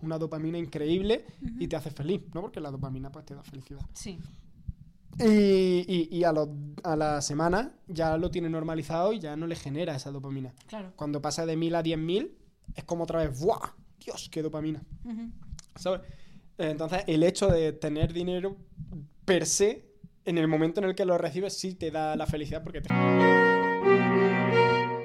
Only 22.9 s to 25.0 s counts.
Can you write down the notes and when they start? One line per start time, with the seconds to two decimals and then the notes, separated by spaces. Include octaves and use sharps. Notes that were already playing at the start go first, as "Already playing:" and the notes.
Already playing: B2 F#3 C#4
23.18 A#4
23.83 B2 F#3 A#3 G4
24.18 G4
24.50 A#4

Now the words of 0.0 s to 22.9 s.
Una dopamina increíble y te hace feliz, ¿no? Porque la dopamina pues te da felicidad. Sí. Y, y- y a, a la semana ya lo tiene normalizado y ya no le genera esa dopamina. Claro. Cuando pasa de mil a diez mil, es como otra vez ¡buah! Dios, qué dopamina. ¿Sabes? Entonces, el hecho de tener dinero per se, en el momento en el que lo recibes, sí te da la felicidad porque te